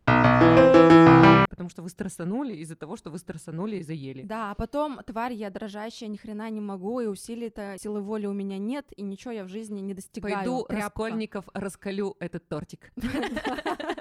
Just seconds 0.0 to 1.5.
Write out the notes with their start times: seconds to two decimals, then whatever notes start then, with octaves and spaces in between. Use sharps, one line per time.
0.08 B1
0.24 B1
0.41 E3
0.57 C4
0.74 E3
0.90 E3
1.06 C2
1.23 G3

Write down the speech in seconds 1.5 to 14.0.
Потому что вы стрессанули из-за того, что вы стрессанули и заели. Да, а потом, тварь, я дрожащая, ни хрена не могу, и усилий-то силы воли у меня нет, и ничего я в жизни не достигаю. Пойду Тряпка. Раскольников раскалю этот тортик.